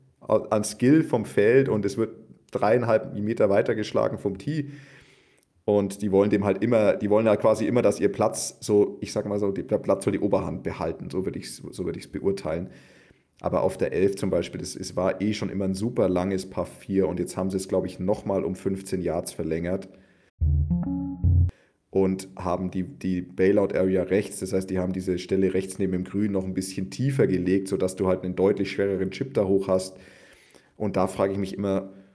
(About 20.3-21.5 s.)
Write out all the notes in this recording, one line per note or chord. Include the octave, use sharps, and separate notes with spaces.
D#2 C#3
F3
C#4
F2 B2 D3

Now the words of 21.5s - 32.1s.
und haben die, die Bailout-Area rechts, das heißt, die haben diese Stelle rechts neben dem Grün noch ein bisschen tiefer gelegt, sodass du halt einen deutlich schwereren Chip da hoch hast. Und da frage ich mich immer,